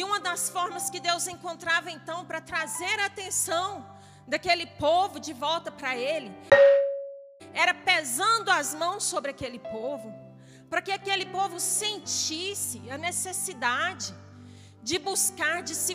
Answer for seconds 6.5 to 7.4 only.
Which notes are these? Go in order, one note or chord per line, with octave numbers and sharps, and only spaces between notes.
C#5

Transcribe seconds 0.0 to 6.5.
uma das formas que Deus encontrava então para trazer a atenção daquele povo de volta para Ele